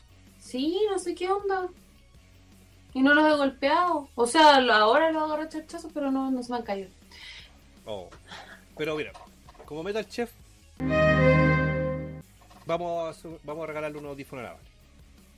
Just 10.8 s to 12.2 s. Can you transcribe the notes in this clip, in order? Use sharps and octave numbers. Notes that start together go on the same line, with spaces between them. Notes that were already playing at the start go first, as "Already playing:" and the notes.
Already playing: D#2 D#3 G3 C4
D#5
C5